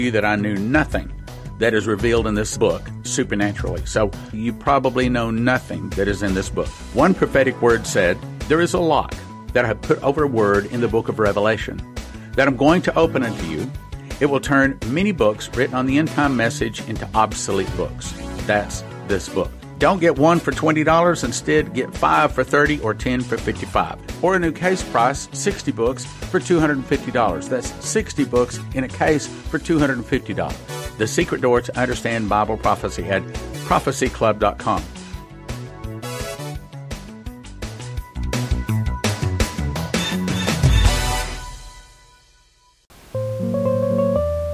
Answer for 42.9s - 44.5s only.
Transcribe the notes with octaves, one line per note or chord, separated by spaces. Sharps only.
A2 C5
F#3 A#3
C#5
A2 C5
C#5
F#3 A#3
C#5
E2 D5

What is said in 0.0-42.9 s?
you that I knew nothing that is revealed in this book supernaturally. So you probably know nothing that is in this book. One prophetic word said, There is a lock that I have put over a word in the book of Revelation that I'm going to open unto you. It will turn many books written on the end time message into obsolete books. That's this book. Don't get one for $20, instead get 5 for 30 or 10 for 55. Or a new case price, 60 books for $250. That's 60 books in a case for $250. The secret door to understand Bible prophecy at prophecyclub.com.